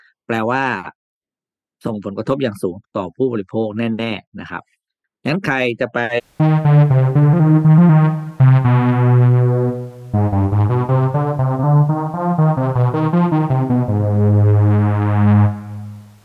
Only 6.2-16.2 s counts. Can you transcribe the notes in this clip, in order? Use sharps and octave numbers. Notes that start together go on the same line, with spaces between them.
D#3
D3
C3
D3
F3
D#3
D#3
F3
D#3
C3
B2
G#2
G2
G#2
B2
C3
D3
C3
C3
D3
D#3
F3
D#3
C3
B2
D#3
F3
D#3
C3
B2
G#2